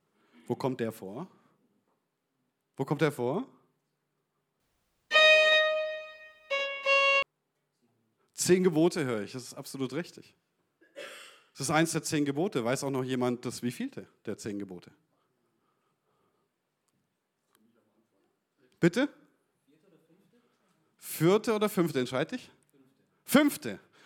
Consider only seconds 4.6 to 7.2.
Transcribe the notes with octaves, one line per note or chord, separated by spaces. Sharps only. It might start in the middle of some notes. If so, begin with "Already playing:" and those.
D#5
C#5
C#5